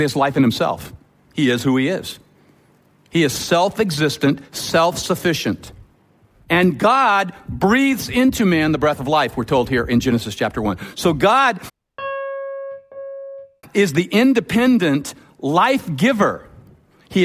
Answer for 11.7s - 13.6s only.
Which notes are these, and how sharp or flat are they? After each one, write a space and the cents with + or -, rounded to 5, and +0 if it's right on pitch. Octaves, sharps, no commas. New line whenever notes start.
C#5 -20
C#5 -20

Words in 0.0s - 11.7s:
has life in himself. He is who he is. He is self existent, self sufficient. And God breathes into man the breath of life, we're told here in Genesis chapter 1. So God